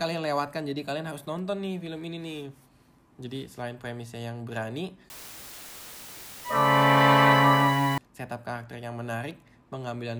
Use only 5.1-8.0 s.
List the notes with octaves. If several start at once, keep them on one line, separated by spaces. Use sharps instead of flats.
C#3 A3 C5 D5 B5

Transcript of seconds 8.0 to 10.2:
setup karakter yang menarik, pengambilan